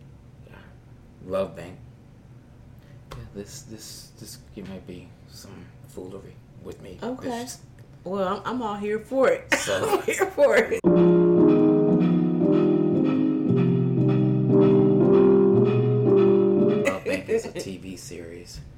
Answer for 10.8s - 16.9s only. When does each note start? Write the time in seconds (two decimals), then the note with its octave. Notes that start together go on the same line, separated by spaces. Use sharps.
10.84 F3 G#3 D4 F4
11.36 D#3 G#3 B3 D#4
11.88 F3 B3 D#4
12.40 D#3 G3 D4 F4
12.92 D3 G#3 C4 D#4
13.45 C3 F3 B3
13.97 C3 D#3 G3
14.49 C3 D#3 G3 B3 D4
15.00 G3 C4 F4
15.53 B2 G#3 B3
16.05 G3 D4 F4
16.56 D3 G#3 D4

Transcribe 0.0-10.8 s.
uh, Love Bank. Yeah, this this this it may be some foolery with me. Okay. This- Well, I'm, I'm all here for it. So, I'm here for it.